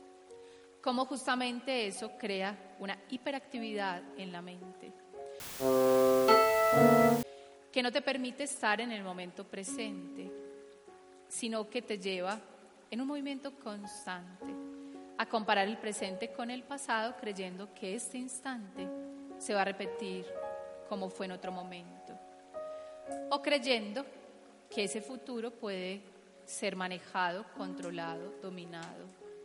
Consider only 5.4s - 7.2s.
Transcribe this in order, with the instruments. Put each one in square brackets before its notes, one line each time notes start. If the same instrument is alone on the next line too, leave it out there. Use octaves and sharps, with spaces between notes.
[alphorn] C3
[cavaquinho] A4 [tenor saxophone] E5
[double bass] D3 B3 [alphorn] A#3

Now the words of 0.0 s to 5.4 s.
Cómo justamente eso crea una hiperactividad en la mente,